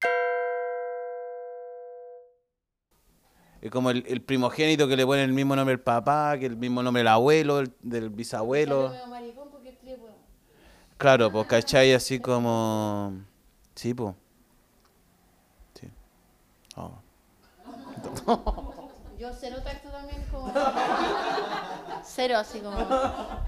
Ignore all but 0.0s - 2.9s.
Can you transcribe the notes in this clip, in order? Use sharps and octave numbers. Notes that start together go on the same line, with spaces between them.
B4 F5 G6 C7